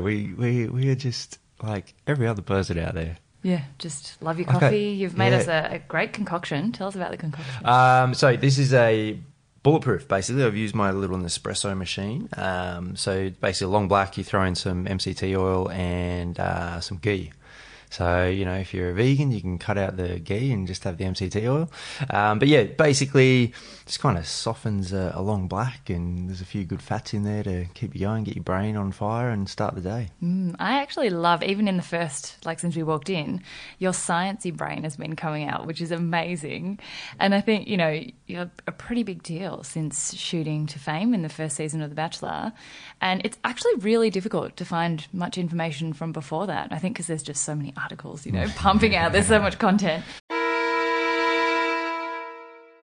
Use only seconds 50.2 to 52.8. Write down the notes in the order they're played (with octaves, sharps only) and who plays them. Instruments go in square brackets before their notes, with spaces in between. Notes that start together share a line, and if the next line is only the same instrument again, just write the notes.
[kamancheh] E4 A#4